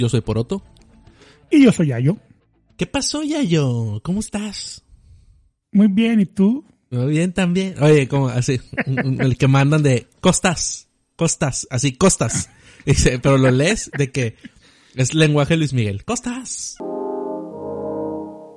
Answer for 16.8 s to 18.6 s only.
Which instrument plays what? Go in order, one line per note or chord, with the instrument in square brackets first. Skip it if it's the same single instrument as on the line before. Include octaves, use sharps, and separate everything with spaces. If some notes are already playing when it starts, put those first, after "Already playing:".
Already playing: [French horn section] F3 G#3 C4 D#4 G4
F2 C#3 G#3 D#4 A#4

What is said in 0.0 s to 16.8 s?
Yo soy Poroto. Y yo soy Yayo. ¿Qué pasó, Yayo? ¿Cómo estás? Muy bien, ¿y tú? Muy bien también. Oye, como así, el que mandan de costas, costas, así, costas. Dice, pero lo lees de que es lenguaje Luis Miguel. Costas.